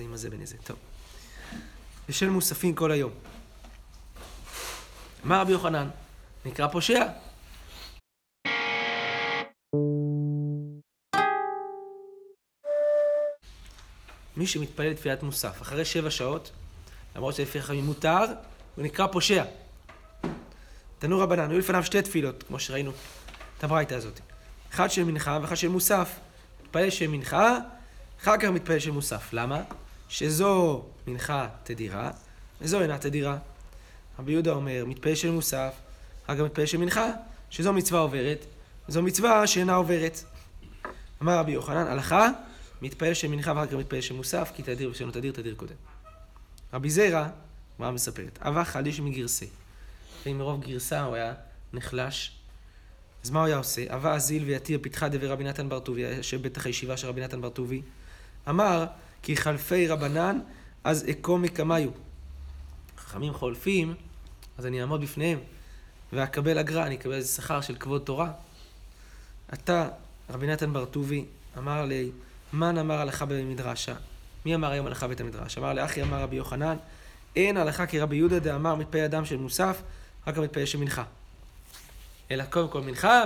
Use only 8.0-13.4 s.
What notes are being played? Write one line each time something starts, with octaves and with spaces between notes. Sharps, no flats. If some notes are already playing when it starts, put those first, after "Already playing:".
A#3 C#4
D3
G4 G#4
D5